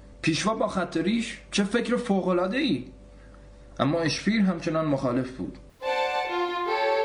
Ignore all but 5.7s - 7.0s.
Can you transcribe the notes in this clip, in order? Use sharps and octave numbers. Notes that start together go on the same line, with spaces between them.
C5 D5 F#5 A5
F4
G4 A4 C#5